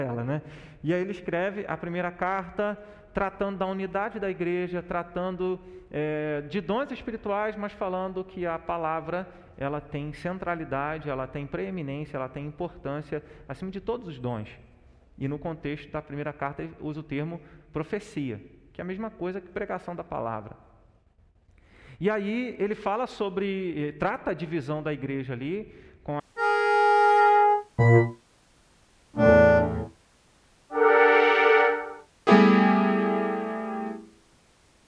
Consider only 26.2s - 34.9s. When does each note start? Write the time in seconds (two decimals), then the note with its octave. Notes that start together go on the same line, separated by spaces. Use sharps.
26.38 G#4 A#4
27.79 A#2 B5
29.16 E2 A2 D4
30.69 D4 G4 A4 A#4 F#5
32.27 G3 A3 B3 E4 G4 G#4